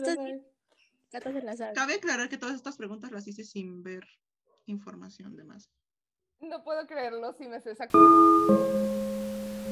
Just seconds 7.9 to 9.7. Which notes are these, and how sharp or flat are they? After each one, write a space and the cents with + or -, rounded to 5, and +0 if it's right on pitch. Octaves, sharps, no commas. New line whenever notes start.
E4 +0 G#4 +30 D#6 -40
G#3 +0 C5 +40